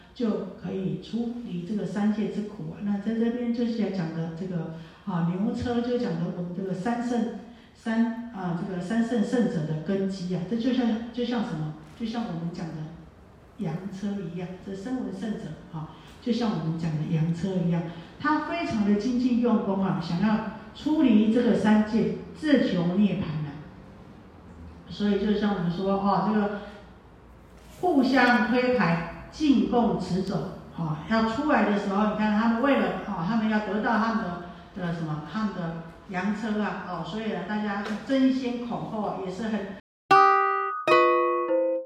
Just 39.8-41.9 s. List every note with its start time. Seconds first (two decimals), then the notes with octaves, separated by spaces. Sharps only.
40.11 G4 D#6 F#6
40.87 F4 B4 D#5 C#6
41.48 E4 C5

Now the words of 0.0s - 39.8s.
就可以出离这个三界之苦啊！那在这边就是要讲的这个啊牛车，就讲的我们这个三圣三啊这个三圣圣者的根基啊，这就像就像什么？就像我们讲的羊车一样，这声闻圣者啊，就像我们讲的羊车一样，他非常的精进用功啊，想要出离这个三界，自求涅槃啊。所以就像我们说啊，这个互相推牌。进贡持走，哈，要出来的时候，你看他们为了，哈，他们要得到他们的的什么，他们的洋车啊，哦，所以呢，大家争先恐后啊，也是很